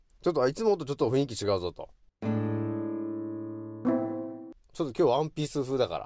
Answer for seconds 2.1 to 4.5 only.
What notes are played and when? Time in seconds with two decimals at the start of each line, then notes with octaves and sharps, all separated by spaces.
2.22 A2 G#3 D4
3.85 B3 C4 E4